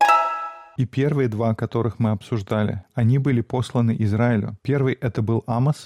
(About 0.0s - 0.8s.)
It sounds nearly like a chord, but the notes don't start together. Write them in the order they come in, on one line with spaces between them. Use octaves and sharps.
G#5 A#5 E5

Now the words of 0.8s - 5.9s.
И первые два, которых мы обсуждали, они были посланы Израилю. Первый это был Амос.